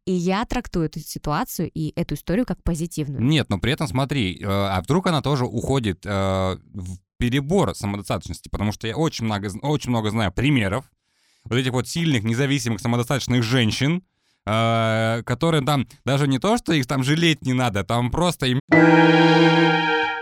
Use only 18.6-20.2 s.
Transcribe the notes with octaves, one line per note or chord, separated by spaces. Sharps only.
E3 D#4 A#4 G5 G#5 B6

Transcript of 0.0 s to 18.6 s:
И я трактую эту ситуацию и эту историю как позитивную. Нет, но при этом смотри, э, а вдруг она тоже уходит э, в перебор самодостаточности, потому что я очень много, очень много знаю примеров вот этих вот сильных, независимых, самодостаточных женщин, э, которые там даже не то, что их там жалеть не надо, там просто им